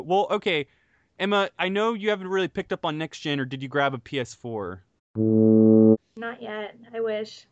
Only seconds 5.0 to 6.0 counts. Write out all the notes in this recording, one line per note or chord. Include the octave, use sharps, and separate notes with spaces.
A2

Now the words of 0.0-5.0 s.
well, okay, Emma, I know you haven't really picked up on next gen, or did you grab a PS4?